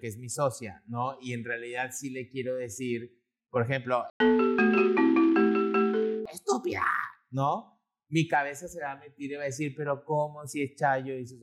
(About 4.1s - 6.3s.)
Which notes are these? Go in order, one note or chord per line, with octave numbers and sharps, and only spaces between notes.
B3 A4
G4
A3 F#4
G4
F#4
C4 E4
E4
A3 G4
G4
A3 G4
A4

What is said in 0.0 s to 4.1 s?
que es mi socia, ¿no? Y en realidad sí le quiero decir, por ejemplo,